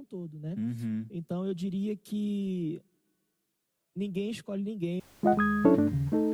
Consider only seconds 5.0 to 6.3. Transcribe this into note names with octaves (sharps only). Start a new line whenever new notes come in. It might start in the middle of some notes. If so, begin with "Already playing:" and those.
G#3 F4 D#5 F#5
D#2 G#3 D#6 G#6
F#3 C#4 D4 E4 A4 C#5
G2 A3 D4
D#2 C#3
A3 D#4 A4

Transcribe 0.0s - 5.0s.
um todo, né? Uhum. Então eu diria que ninguém escolhe ninguém.